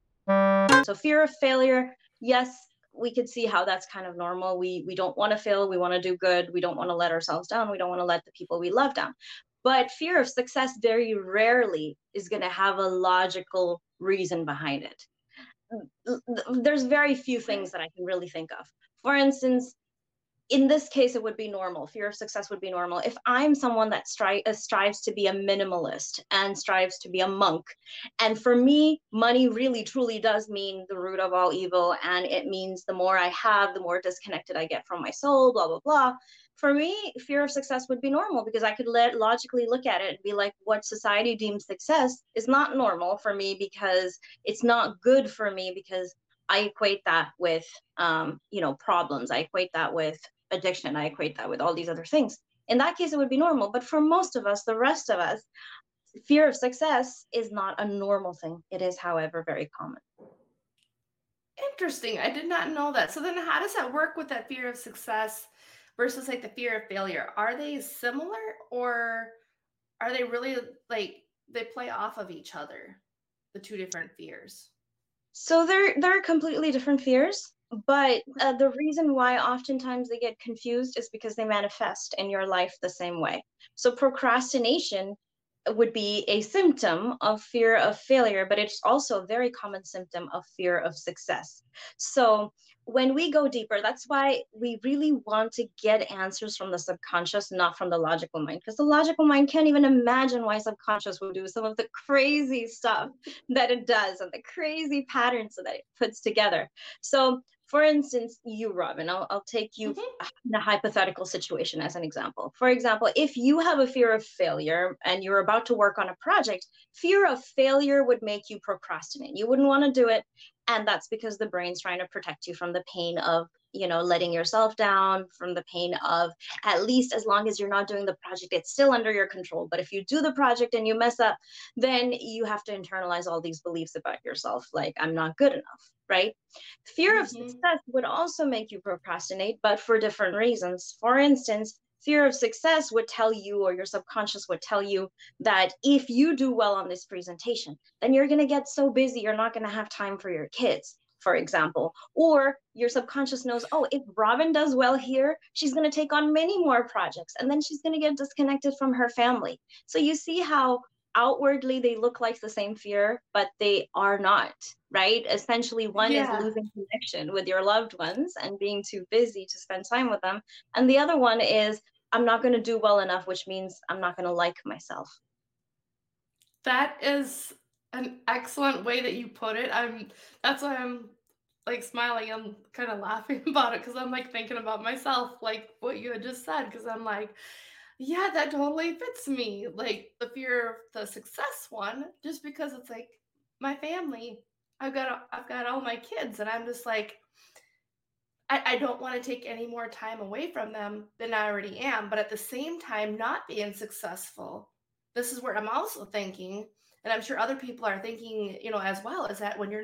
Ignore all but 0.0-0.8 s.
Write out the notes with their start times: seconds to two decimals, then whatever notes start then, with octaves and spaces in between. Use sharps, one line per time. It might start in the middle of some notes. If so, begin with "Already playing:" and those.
0.29 G3
0.69 C#4 A#4 C5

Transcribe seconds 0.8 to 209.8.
So fear of failure, yes, we could see how that's kind of normal. We we don't want to fail, we want to do good, we don't want to let ourselves down, we don't want to let the people we love down. But fear of success very rarely is going to have a logical reason behind it. There's very few things that I can really think of. For instance, in this case, it would be normal. Fear of success would be normal. If I'm someone that stri- uh, strives to be a minimalist and strives to be a monk, and for me, money really truly does mean the root of all evil, and it means the more I have, the more disconnected I get from my soul, blah, blah, blah for me, fear of success would be normal because I could let logically look at it and be like, what society deems success is not normal for me because it's not good for me because I equate that with, um, you know, problems. I equate that with addiction. I equate that with all these other things. In that case, it would be normal. But for most of us, the rest of us, fear of success is not a normal thing. It is, however, very common. Interesting. I did not know that. So then, how does that work with that fear of success? versus like the fear of failure are they similar or are they really like they play off of each other the two different fears so they're they're completely different fears but uh, the reason why oftentimes they get confused is because they manifest in your life the same way. So procrastination would be a symptom of fear of failure, but it's also a very common symptom of fear of success. So, when we go deeper, that's why we really want to get answers from the subconscious, not from the logical mind, because the logical mind can't even imagine why subconscious would do some of the crazy stuff that it does and the crazy patterns that it puts together. So, for instance, you, Robin, I'll, I'll take you mm-hmm. in a hypothetical situation as an example. For example, if you have a fear of failure and you're about to work on a project, fear of failure would make you procrastinate. You wouldn't want to do it. And that's because the brain's trying to protect you from the pain of you know letting yourself down from the pain of at least as long as you're not doing the project it's still under your control. But if you do the project and you mess up then you have to internalize all these beliefs about yourself like i'm not good enough right? Fear mm-hmm. of success would also make you procrastinate but for different reasons. For instance fear of success would tell you or your subconscious would tell you that if you do well on this presentation then you're going to get so busy you're not going to have time for your kids for example. Or your subconscious knows, oh, if Robin does well here, she's going to take on many more projects and then she's going to get disconnected from her family. So you see how outwardly they look like the same fear, but they are not, right? Essentially, one yeah. is losing connection with your loved ones and being too busy to spend time with them. And the other one is, I'm not going to do well enough, which means I'm not going to like myself. That is an excellent way that you put it. I'm that's why I'm like smiling and kind of laughing about it because I'm like thinking about myself, like what you had just said, because I'm like, yeah, that totally fits me. Like the fear of the success one, just because it's like my family. I've got I've got all my kids, and I'm just like, I, I don't want to take any more time away from them than I already am. But at the same time, not being successful. This is where I'm also thinking, and I'm sure other people are thinking, you know, as well, is that when you're